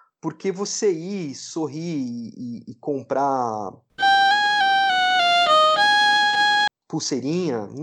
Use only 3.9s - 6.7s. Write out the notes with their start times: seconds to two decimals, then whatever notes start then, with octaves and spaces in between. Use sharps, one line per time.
4.00 G5
4.31 G#5
4.60 G5
4.90 F#5
5.19 F5
5.48 D#5
5.78 G#5
6.37 G#5